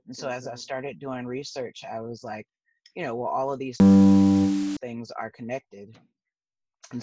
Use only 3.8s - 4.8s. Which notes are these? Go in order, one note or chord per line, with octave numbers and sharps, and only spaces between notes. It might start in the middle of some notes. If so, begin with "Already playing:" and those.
Already playing: G2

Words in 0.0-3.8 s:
And so, mm-hmm. as I mm-hmm. started doing research, I was like, you know, well, all of these